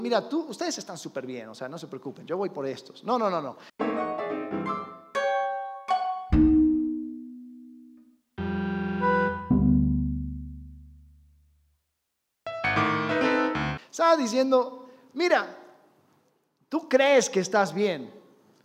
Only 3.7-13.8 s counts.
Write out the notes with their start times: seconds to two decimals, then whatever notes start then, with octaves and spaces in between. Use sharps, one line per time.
3.79 A3 A#3 C4 D#4 C#5 E5
3.96 D#5 F#5 C#6
4.18 G#4 D5 E5
4.30 C4 D#4
4.51 G2 E3 C4
4.66 C6 D6 E6
5.15 C#5 G5
5.88 F#5 C#6
6.32 B3 D#4
8.38 F2 G3
9.01 B4
9.51 D2 G3 B3
12.47 E5
12.64 G#1 F#5 C#7
12.76 A2 D#3 D6
13.09 D#4 B4 E5
13.21 C4 D#4 A4 B4
13.55 D2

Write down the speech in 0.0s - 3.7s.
Mira, tú, ustedes están súper bien, o sea, no se preocupen, yo voy por estos. No, no, no, no.